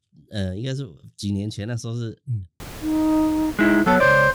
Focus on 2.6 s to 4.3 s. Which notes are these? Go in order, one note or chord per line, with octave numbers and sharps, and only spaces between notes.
D#4
G#3 D#4 E4
F#3 B3 A4 C#5
C#2 B2 C5 D5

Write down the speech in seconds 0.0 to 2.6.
呃，应该是几年前那时候是，嗯，